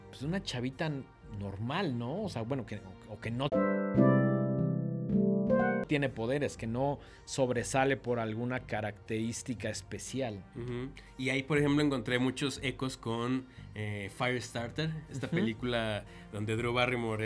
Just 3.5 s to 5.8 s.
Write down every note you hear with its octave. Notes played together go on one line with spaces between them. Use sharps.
G3 D4 B4 C5 E5
C3 G3 G#3 C4 E4 D5
E3
G3 A3
A#3 C5
F#5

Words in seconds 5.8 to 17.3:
tiene poderes, que no sobresale por alguna característica especial. Y ahí, por ejemplo, encontré muchos ecos con eh, Firestarter, esta película donde Drew Barrymore